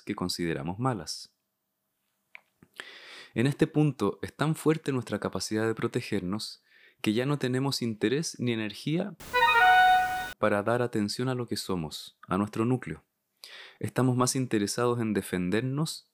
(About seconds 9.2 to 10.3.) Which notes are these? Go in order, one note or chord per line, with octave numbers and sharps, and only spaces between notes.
B4
A#5
D#6
A#4
F#5